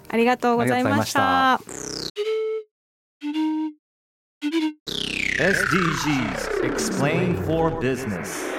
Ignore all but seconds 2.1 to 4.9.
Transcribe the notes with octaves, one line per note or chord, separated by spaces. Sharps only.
G#4
A4
D4
D#4
D4
E4
D#4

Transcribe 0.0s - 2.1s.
ありがとうございました。